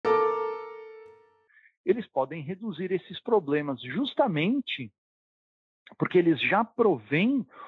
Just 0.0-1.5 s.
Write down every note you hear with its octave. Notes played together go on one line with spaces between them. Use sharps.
A4 A#4 A#5 D6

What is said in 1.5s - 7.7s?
eles podem reduzir esses problemas justamente porque eles já provêm